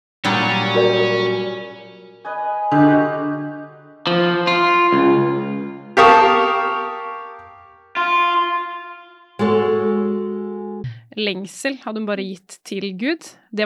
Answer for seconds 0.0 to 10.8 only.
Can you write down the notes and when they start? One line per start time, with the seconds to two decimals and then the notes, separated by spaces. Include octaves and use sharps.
0.24 A#2 F#3 G3 C#4
0.75 F#4 A#4 D5
2.25 B4 D#5 G#5
2.71 D3 G#3 D#4 G4
2.85 F#4
4.07 F3
4.47 F4
4.92 C#2
5.97 G4 A#4 F5 A5 C#6 D#6
7.97 F4
9.39 G#3 F#4 A4 C#5